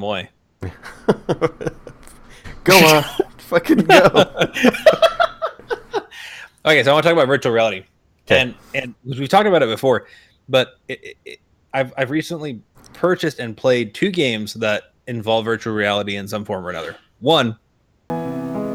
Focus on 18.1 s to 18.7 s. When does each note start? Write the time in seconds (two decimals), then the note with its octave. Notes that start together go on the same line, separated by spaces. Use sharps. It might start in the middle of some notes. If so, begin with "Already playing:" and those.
Already playing: E3 B3 G#5
18.25 C3
18.55 G#3